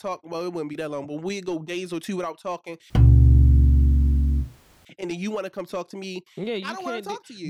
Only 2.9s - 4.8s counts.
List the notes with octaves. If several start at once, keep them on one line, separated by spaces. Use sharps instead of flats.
C#2 A#2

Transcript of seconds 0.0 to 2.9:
talking, well, it wouldn't be that long, but we go days or two without talking,